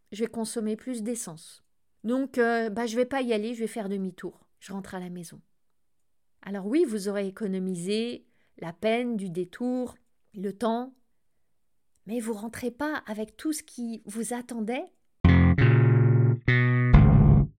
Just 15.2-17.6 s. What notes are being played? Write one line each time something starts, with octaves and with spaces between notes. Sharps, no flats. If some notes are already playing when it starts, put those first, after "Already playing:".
F2 C3
A#2 C#3
B2
D1 G#1 C#2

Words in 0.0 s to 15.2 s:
je vais consommer plus d'essence. Donc, euh, bah, je vais pas y aller, je vais faire demi-tour. Je rentre à la maison. Alors oui, vous aurez économisé la peine du détour, le temps, mais vous rentrez pas avec tout ce qui vous attendait,